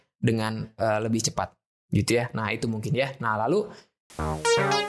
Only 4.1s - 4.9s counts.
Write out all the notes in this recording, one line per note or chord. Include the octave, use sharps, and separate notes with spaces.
D#2
A#4
C#3 G3
G#4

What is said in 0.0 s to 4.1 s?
dengan uh, lebih cepat, gitu ya. Nah itu mungkin ya. Nah lalu